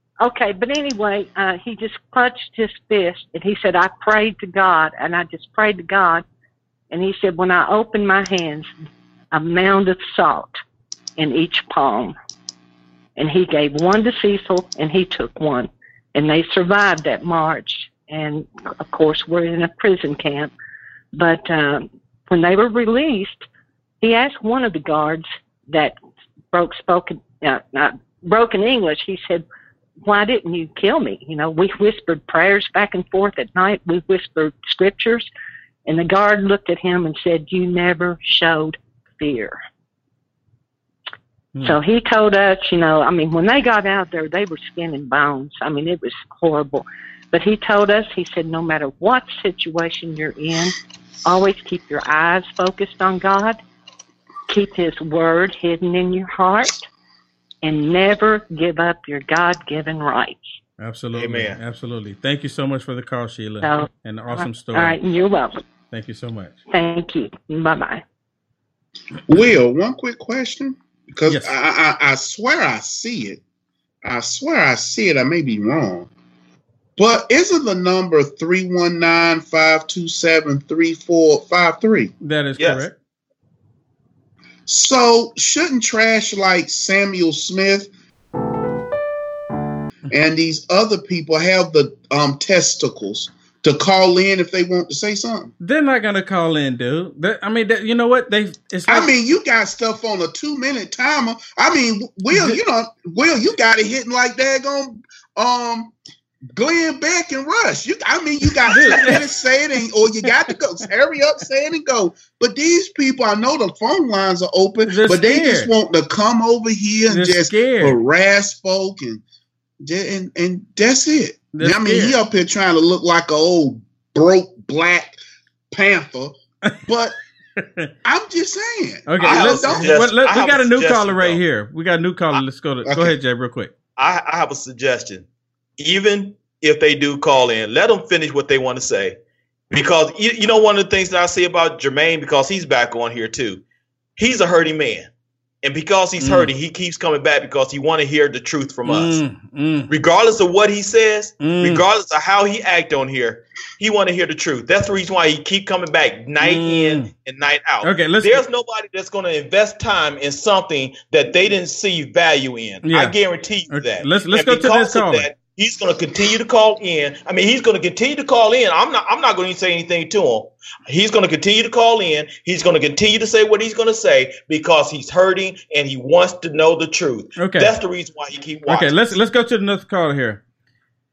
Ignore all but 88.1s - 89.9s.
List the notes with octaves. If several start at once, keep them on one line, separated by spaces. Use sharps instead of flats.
D2 C3 E3 A4
A4
B4
D5
D2 D3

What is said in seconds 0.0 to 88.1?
okay, but anyway, uh, he just clutched his fist and he said, I prayed to God, and I just prayed to God. And he said, when I opened my hands, a mound of salt in each palm. And he gave one to Cecil, and he took one. And they survived that march. And of course, we're in a prison camp. But um, when they were released, he asked one of the guards that broke spoken uh, uh, broken English. He said, "Why didn't you kill me?" You know, we whispered prayers back and forth at night. We whispered scriptures, and the guard looked at him and said, "You never showed fear." Hmm. So he told us, you know, I mean, when they got out there, they were skin and bones. I mean, it was horrible. But he told us, he said, no matter what situation you're in, always keep your eyes focused on God, keep His Word hidden in your heart, and never give up your God given rights. Absolutely. Amen. Absolutely. Thank you so much for the call, Sheila. So- and the awesome story. All right, you're welcome. Thank you so much. Thank you. Bye bye. Will, one quick question because I, I I swear I see it. I swear I see it. I may be wrong, but isn't the number three one nine five two seven three four five three? That is correct. So shouldn't trash like Samuel Smith